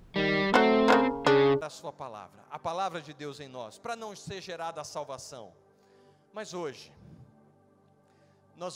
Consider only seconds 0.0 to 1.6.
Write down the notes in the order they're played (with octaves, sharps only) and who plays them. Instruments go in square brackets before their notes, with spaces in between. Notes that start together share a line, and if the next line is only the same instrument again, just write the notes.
[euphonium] D#3 [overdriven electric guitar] G3
[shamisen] F#3 A4 [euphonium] A3 [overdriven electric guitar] C4
[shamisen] C#3 F#3 A#3
[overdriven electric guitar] C#3 [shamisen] D4 [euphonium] G#4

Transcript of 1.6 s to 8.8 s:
a sua palavra, a palavra de Deus em nós, para não ser gerada a salvação. Mas hoje, nós